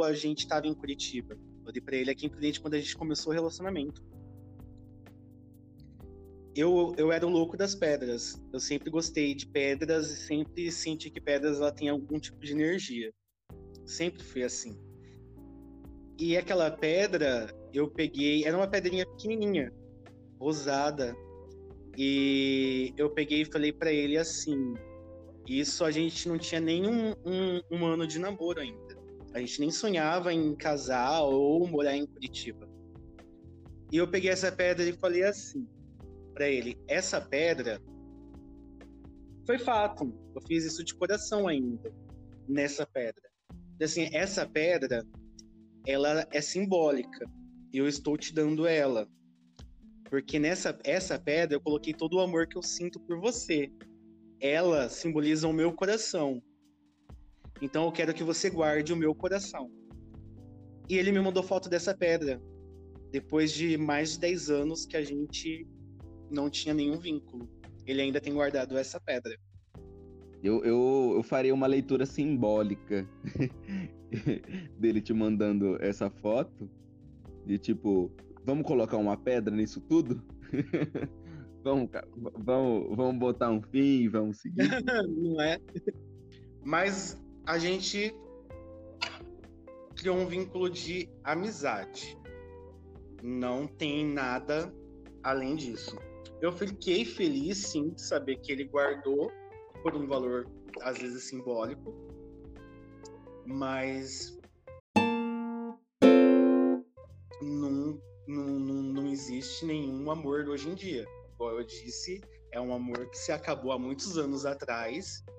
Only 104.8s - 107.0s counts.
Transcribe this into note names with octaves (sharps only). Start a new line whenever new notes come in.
A#3 A5
C4 F4 A4 B4 C#5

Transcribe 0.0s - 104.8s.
a gente estava em Curitiba. Eu dei para ele aqui em Curitiba quando a gente começou o relacionamento. Eu, eu era o louco das pedras. Eu sempre gostei de pedras e sempre senti que pedras ela tem algum tipo de energia. Sempre fui assim. E aquela pedra eu peguei, era uma pedrinha pequenininha rosada. E eu peguei e falei para ele assim: isso a gente não tinha nem um, um, um, ano de namoro ainda. A gente nem sonhava em casar ou morar em Curitiba. E eu peguei essa pedra e falei assim para ele: essa pedra foi fato. Eu fiz isso de coração ainda nessa pedra. Assim, essa pedra ela é simbólica. Eu estou te dando ela. Porque nessa essa pedra eu coloquei todo o amor que eu sinto por você. Ela simboliza o meu coração. Então eu quero que você guarde o meu coração. E ele me mandou foto dessa pedra. Depois de mais de 10 anos que a gente não tinha nenhum vínculo. Ele ainda tem guardado essa pedra. Eu, eu, eu farei uma leitura simbólica dele te mandando essa foto. De tipo, vamos colocar uma pedra nisso tudo? vamos, vamos, vamos botar um fim vamos seguir? Não é? Mas a gente criou um vínculo de amizade. Não tem nada além disso. Eu fiquei feliz, sim, de saber que ele guardou por um valor, às vezes, simbólico, mas